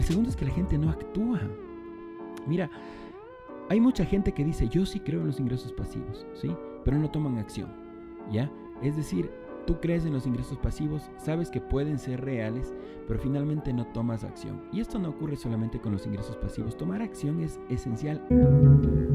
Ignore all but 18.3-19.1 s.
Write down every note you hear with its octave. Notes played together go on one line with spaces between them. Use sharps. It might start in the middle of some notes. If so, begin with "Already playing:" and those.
Already playing: D2 B3
C#3
C#3
D2